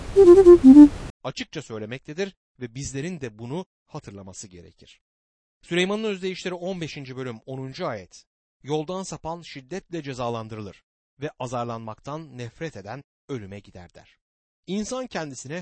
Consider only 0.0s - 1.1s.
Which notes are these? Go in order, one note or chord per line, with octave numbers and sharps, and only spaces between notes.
G4
F4
G4
F4
C4
D4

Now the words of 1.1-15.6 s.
açıkça söylemektedir ve bizlerin de bunu hatırlaması gerekir. Süleyman'ın özdeyişleri 15. bölüm 10. ayet Yoldan sapan şiddetle cezalandırılır ve azarlanmaktan nefret eden ölüme gider der. İnsan kendisine